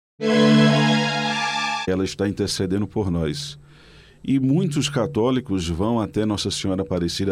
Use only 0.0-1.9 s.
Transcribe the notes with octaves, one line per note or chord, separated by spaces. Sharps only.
D3 A3 B4 E5 C6 G#6
F5 G#5 A#5
G#5 A5 D6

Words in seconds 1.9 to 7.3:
ela está intercedendo por nós. E muitos católicos vão até Nossa Senhora Aparecida